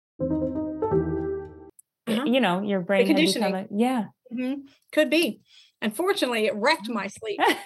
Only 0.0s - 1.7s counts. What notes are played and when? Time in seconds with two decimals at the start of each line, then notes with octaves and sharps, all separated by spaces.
0.19 E2 D#3 C4
0.30 D#4
0.41 C4
0.55 D#4
0.82 A4
0.91 E2 D#3 G4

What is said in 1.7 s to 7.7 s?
uh-huh. you know, your brain become a, yeah. Mm-hmm. Could be. Unfortunately, it wrecked my sleep